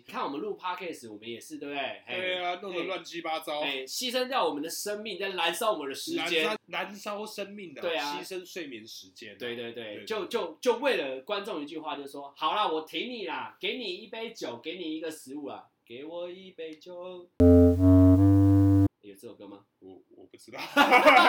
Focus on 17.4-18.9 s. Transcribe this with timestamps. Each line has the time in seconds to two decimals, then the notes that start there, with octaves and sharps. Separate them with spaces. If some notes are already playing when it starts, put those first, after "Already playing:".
Already playing: F2
17.75 F#2
18.16 G2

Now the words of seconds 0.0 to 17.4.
看我们录 podcast，我们也是，对不对？嘿对啊，弄得乱七八糟，哎，牺牲掉我们的生命，在燃烧我们的时间燃烧。生命的，对啊牺牲睡眠时间，对对对对，就就就为了观众一句话，就说好啦，我挺你啦，给你一杯酒，给你一个食物啊，给我一杯酒。